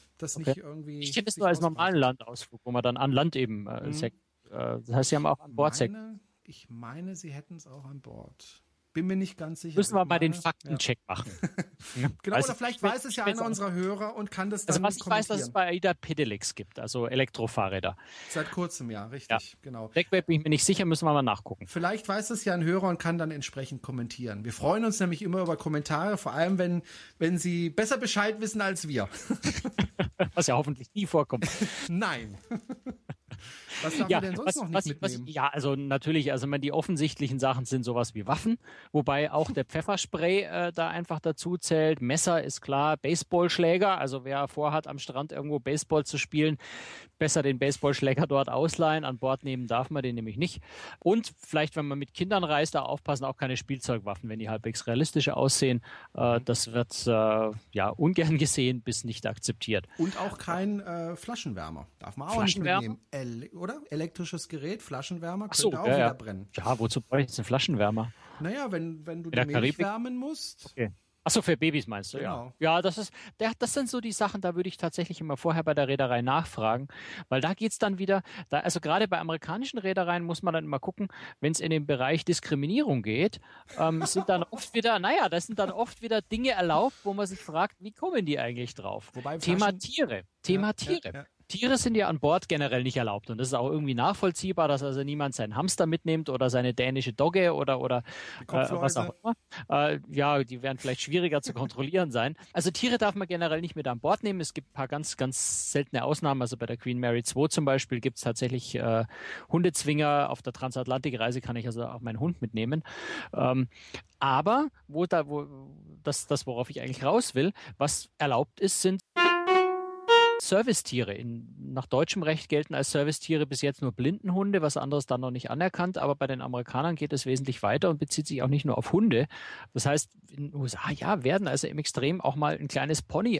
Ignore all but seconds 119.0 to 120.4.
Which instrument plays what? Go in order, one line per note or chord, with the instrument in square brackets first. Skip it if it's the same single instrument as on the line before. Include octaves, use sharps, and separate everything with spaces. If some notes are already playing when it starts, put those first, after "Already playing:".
[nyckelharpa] F4
F#4
A#4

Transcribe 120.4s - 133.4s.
Servicetiere. In, nach deutschem Recht gelten als Servicetiere bis jetzt nur Blindenhunde, was anderes dann noch nicht anerkannt. Aber bei den Amerikanern geht es wesentlich weiter und bezieht sich auch nicht nur auf Hunde. Das heißt, in den USA ja werden also im Extrem auch mal ein kleines Pony